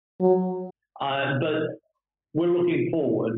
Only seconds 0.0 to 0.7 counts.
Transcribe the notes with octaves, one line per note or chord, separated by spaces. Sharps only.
F#3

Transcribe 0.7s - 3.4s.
Uh, but we're looking forward.